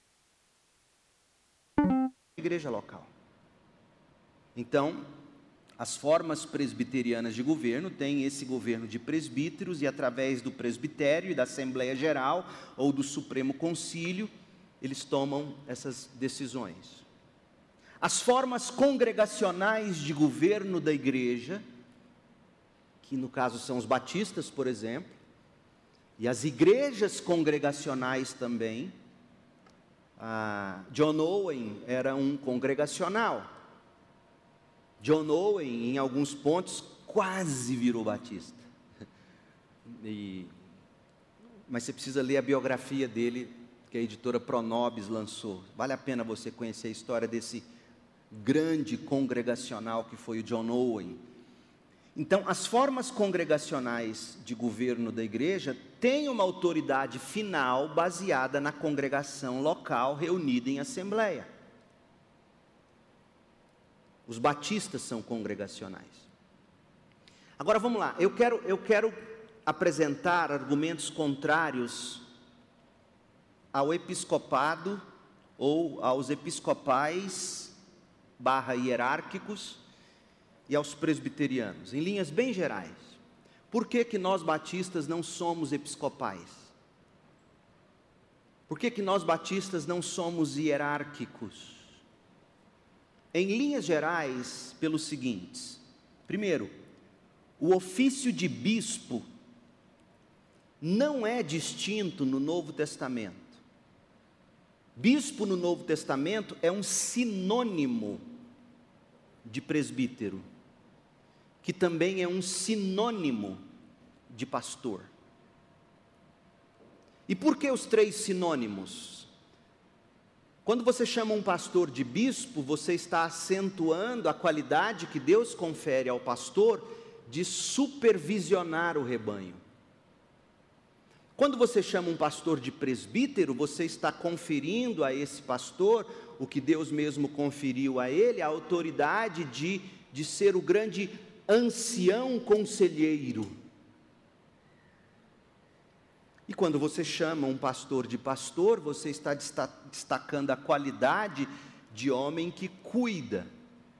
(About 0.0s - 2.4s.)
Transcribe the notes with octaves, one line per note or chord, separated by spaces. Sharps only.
D4
F#3
C4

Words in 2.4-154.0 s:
igreja local. Então, as formas presbiterianas de governo têm esse governo de presbíteros e através do presbitério e da Assembleia Geral ou do Supremo Concílio, eles tomam essas decisões. As formas congregacionais de governo da igreja, que no caso são os batistas, por exemplo, e as igrejas congregacionais também, Ah, John Owen era um congregacional. John Owen, em alguns pontos, quase virou batista. E, mas você precisa ler a biografia dele, que a editora Pronobis lançou. Vale a pena você conhecer a história desse grande congregacional que foi o John Owen. Então, as formas congregacionais de governo da igreja têm uma autoridade final baseada na congregação local reunida em assembleia. Os batistas são congregacionais. Agora vamos lá, eu quero, eu quero apresentar argumentos contrários ao episcopado ou aos episcopais barra hierárquicos e aos presbiterianos, em linhas bem gerais. Por que, que nós batistas não somos episcopais? Por que, que nós batistas não somos hierárquicos? Em linhas gerais, pelos seguintes: primeiro, o ofício de bispo não é distinto no Novo Testamento. Bispo no Novo Testamento é um sinônimo de presbítero, que também é um sinônimo de pastor. E por que os três sinônimos? Quando você chama um pastor de bispo, você está acentuando a qualidade que Deus confere ao pastor de supervisionar o rebanho. Quando você chama um pastor de presbítero, você está conferindo a esse pastor o que Deus mesmo conferiu a ele, a autoridade de, de ser o grande ancião conselheiro. E quando você chama um pastor de pastor, você está destacando a qualidade de homem que cuida,